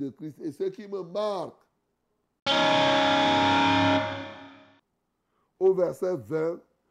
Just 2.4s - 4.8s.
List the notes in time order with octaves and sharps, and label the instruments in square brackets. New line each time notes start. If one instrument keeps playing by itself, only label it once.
[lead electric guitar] C#4 D#4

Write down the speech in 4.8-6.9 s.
au verset 20,